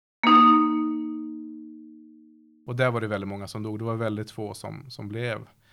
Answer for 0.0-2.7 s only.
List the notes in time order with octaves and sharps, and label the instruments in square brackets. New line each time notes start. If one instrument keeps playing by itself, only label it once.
[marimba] A#3 D#4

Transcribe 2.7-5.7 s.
Och där var det väldigt många som dog. Det var väldigt få som, som blev,